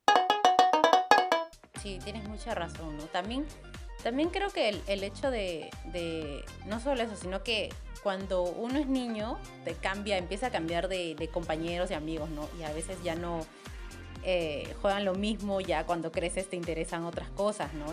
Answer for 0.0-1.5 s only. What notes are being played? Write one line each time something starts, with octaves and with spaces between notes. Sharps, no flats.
G#4
F#4
G#4
F#4
F#4
D#4
E4
F#4
G#4
F#4
E4